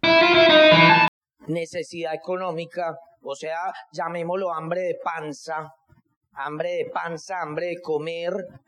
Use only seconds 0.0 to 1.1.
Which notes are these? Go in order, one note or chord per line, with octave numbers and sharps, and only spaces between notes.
E4
F4
E4
D#4
E3
A5